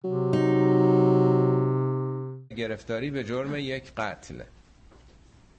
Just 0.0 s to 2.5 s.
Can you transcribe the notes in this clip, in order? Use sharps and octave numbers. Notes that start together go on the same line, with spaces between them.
C3 F#3
D#4